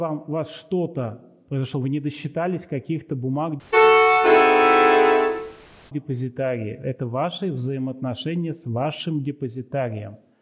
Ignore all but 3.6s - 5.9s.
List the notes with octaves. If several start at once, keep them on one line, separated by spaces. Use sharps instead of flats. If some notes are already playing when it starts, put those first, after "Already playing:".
F#4 A4
C4 D#4 E4 F#4 G#4 A4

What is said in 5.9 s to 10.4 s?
депозитарии, это ваши взаимоотношения с вашим депозитарием.